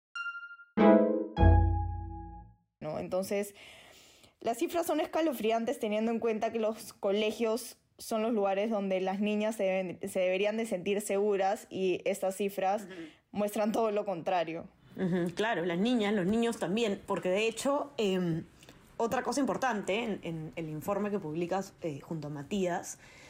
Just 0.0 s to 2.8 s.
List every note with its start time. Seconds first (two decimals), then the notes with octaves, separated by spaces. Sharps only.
0.15 F6
0.77 G#3 A3 D#4 E4 B4 C5
1.37 A1 F2 E3 G#5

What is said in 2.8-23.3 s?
¿no? Entonces, las cifras son escalofriantes teniendo en cuenta que los colegios son los lugares donde las niñas se, deberían de sentir seguras y estas cifras muestran todo lo contrario. Claro, las niñas, los niños también, porque de hecho, em, otra cosa importante en, el informe que publicas eh, junto a Matías,